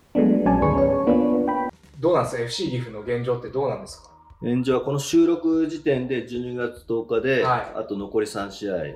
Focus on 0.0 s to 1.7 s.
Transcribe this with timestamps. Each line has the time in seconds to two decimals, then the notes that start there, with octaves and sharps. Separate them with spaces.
0.15 F#3 G#3 A3 B3 D4
0.46 A#1 F#3 C#4 D5 G#5 A5
0.61 D2 G#2 D#3 G#4 B4 C#6
0.74 C#4 C#5
1.07 A#3 B3 D4 F4 B4
1.48 G5 B5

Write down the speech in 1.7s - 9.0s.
どうなんですか ?FC 岐阜の現状ってどうなんですか？現状はこの収録時点で12月10日で、はいあと残り3試合。